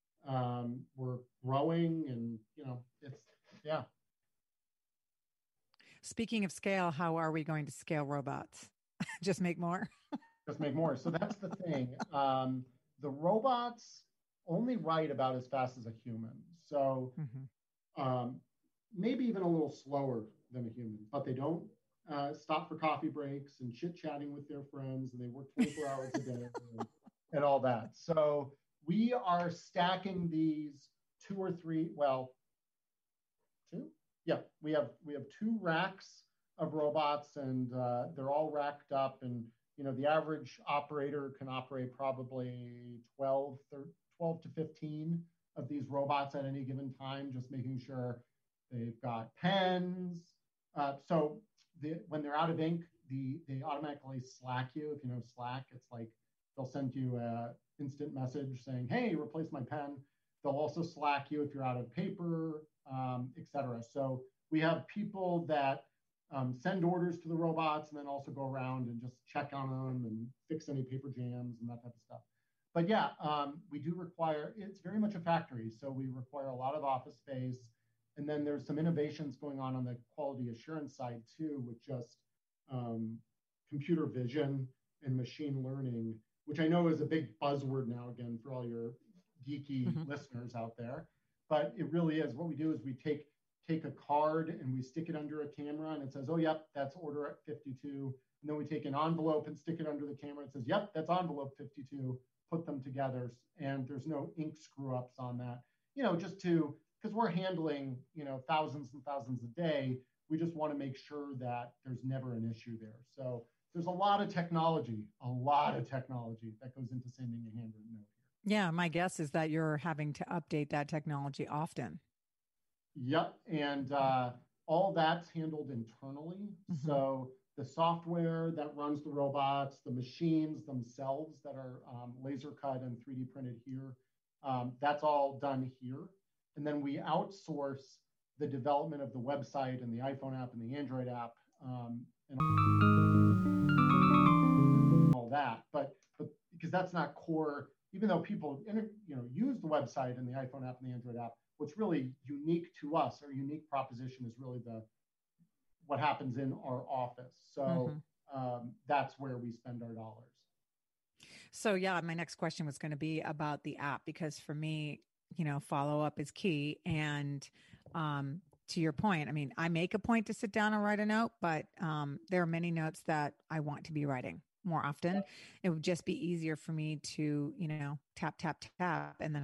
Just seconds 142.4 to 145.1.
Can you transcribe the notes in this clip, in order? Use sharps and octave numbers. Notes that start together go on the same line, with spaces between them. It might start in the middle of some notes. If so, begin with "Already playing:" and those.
Already playing: D#3 C#6 D#6
G#2
D6 E6
G#2
G#3 D#6 F6
D#3
G#2
F#3
D4
D3
F6
B3 D6 E6
F#3 C#6 D#6
D6 E6
D4 C#6 D#6
E3 C6 D6
C4
C#3
A3
E3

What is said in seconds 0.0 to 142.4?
um, we're growing and you know it's yeah speaking of scale how are we going to scale robots just make more just make more so that's the thing um, the robots only write about as fast as a human so mm-hmm. um, maybe even a little slower than a human but they don't uh, stop for coffee breaks and chit chatting with their friends, and they work 24 hours a day and, and all that. So we are stacking these two or three, well, two? Yeah, we have we have two racks of robots, and uh, they're all racked up. And you know, the average operator can operate probably 12, 13, 12 to 15 of these robots at any given time, just making sure they've got pens. Uh, so the, when they're out of ink, the, they automatically Slack you. If you know Slack, it's like they'll send you an instant message saying, "Hey, replace my pen." They'll also Slack you if you're out of paper, um, etc. So we have people that um, send orders to the robots and then also go around and just check on them and fix any paper jams and that type of stuff. But yeah, um, we do require, it's very much a factory. So we require a lot of office space. And then there's some innovations going on on the quality assurance side too, with just um, computer vision and machine learning, which I know is a big buzzword now again for all your geeky mm-hmm. listeners out there. But it really is. What we do is we take take a card and we stick it under a camera and it says, oh, yep, that's order at 52. And then we take an envelope and stick it under the camera. It says, yep, that's envelope 52. Put them together. And there's no ink screw ups on that. You know, just to, because we're handling, you know, thousands and thousands a day. We just want to make sure that there's never an issue there. So there's a lot of technology, a lot of technology that goes into sending a handwritten note here. Yeah, my guess is that you're having to update that technology often. Yep, and uh, all that's handled internally. Mm-hmm. So the software that runs the robots, the machines themselves that are um, laser cut and 3D printed here, um, that's all done here. And then we outsource the development of the website and the iPhone app and the Android app um, and